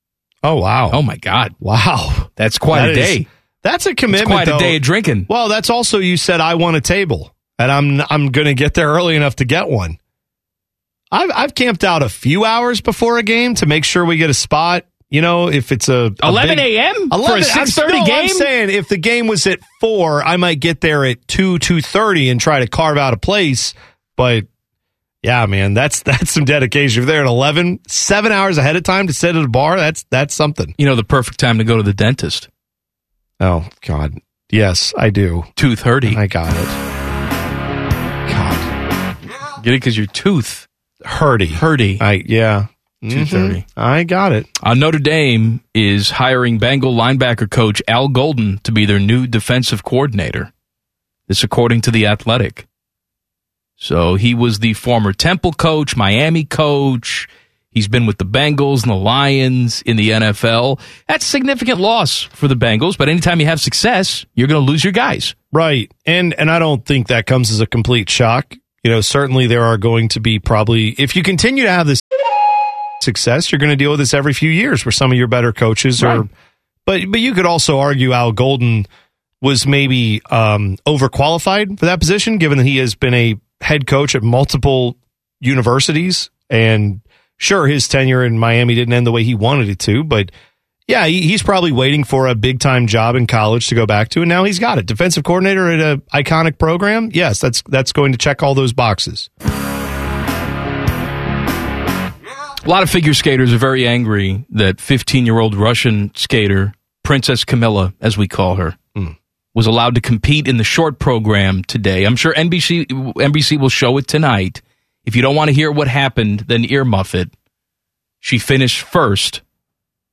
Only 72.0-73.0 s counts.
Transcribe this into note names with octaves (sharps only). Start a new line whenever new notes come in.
C5
C#5
A#5
G#5